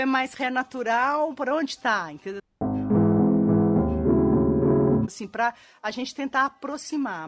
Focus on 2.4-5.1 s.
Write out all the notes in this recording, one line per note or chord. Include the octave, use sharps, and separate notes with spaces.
G#1
G#2 E3
G#1
G#2 E3
D#2
C#3 F#3 A3 E4
D#2
C#3 F#3 A3 E4
A2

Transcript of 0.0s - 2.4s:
é mais ré natural? Por onde está? Entendeu?